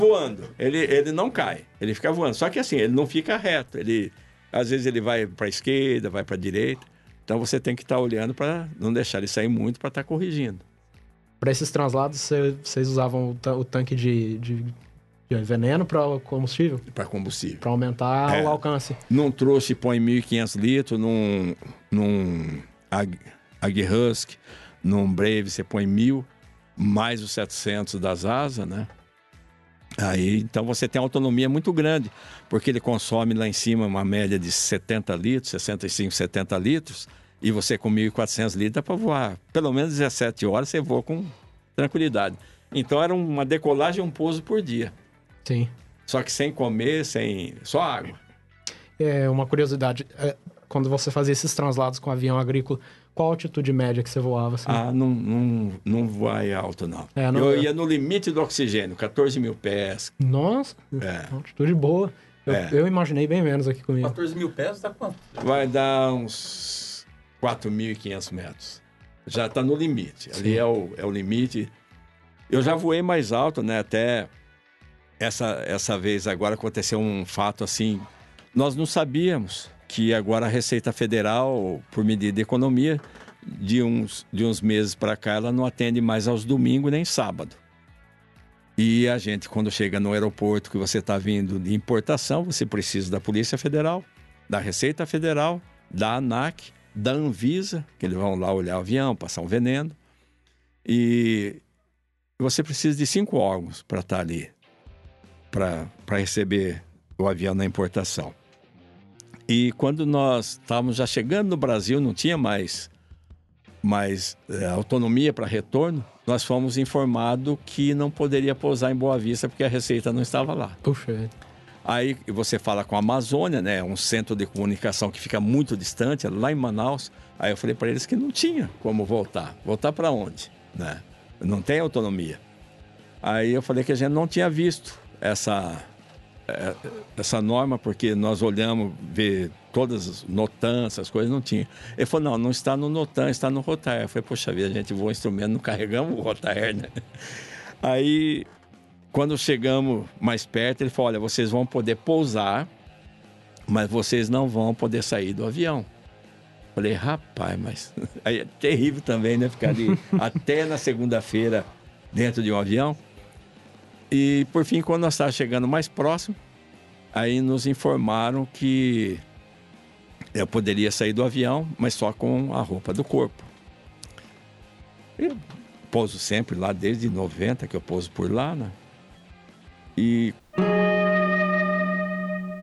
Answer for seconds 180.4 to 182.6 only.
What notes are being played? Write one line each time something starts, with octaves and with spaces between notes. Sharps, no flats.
F#3 G#4 D#5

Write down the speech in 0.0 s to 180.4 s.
voando. Ele, ele não cai. Ele fica voando. Só que assim, ele não fica reto. Ele, às vezes ele vai para a esquerda, vai para a direita. Então você tem que estar tá olhando para não deixar ele sair muito para estar tá corrigindo. Para esses translados, vocês usavam o, tanque de, de, de veneno para combustível? Para combustível. Para aumentar é, o alcance. Não trouxe, põe 1.500 litros, num, num Ag, Ag Husk, num Brave você põe 1.000, mais os 700 das asas, né? Aí, então você tem autonomia muito grande, porque ele consome lá em cima uma média de 70 litros, 65, 70 litros, e você com 1.400 litros dá para voar. Pelo menos 17 horas você voa com tranquilidade. Então era uma decolagem e um pouso por dia. Sim. Só que sem comer, sem. só água. É uma curiosidade. É, quando você fazia esses translados com avião agrícola, qual a altitude média que você voava? Assim? Ah, não, não, não vai alto, não. É, não eu é. ia no limite do oxigênio, 14 mil pés. Nossa, é. altitude boa. Eu, é. eu, imaginei bem menos aqui comigo. 14 mil pés dá quanto? Vai dar uns 4.500 metros. Já está no limite. Sim. Ali é o, é o limite. Eu já voei mais alto, né? Até essa, essa vez agora aconteceu um fato assim. Nós não sabíamos que agora a Receita Federal, por medida de economia, de uns, de uns meses para cá, ela não atende mais aos domingos nem sábado. E a gente, quando chega no aeroporto que você está vindo de importação, você precisa da Polícia Federal, da Receita Federal, da ANAC, da Anvisa, que eles vão lá olhar o avião, passar um veneno. E você precisa de cinco órgãos para estar tá ali, para receber o avião na importação. E quando nós estávamos já chegando no Brasil, não tinha mais, mais é, autonomia para retorno, nós fomos informados que não poderia pousar em Boa Vista porque a Receita não estava lá. Puxa. Aí você fala com a Amazônia, né, um centro de comunicação que fica muito distante, lá em Manaus. Aí eu falei para eles que não tinha como voltar. Voltar para onde, né? Não tem autonomia. Aí eu falei que a gente não tinha visto essa é, essa norma, porque nós olhamos, ver todas as NOTAN, essas coisas, não tinha. Ele falou, não, não está no NOTAN, está no Rotair. Eu falei, poxa vida, a gente voa instrumento, não carregamos o Rotair, né? Aí, quando chegamos mais perto, ele falou, olha, vocês vão poder pousar, mas vocês não vão poder sair do avião. Falei, rapaz, mas aí é terrível também, né? Ficar ali até na segunda-feira dentro de um avião. E por fim, quando nós estávamos chegando mais próximo, aí nos informaram que eu poderia sair do avião, mas só com a roupa do corpo. Eu pouso sempre lá desde 90 que eu pouso por lá, né? E